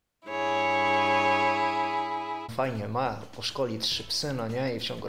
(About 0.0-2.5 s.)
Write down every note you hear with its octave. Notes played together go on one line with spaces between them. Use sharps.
G2 E4 G#4 C#5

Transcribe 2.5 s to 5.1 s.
fajnie ma, poszkoli trzy psy, no nie, i w ciągu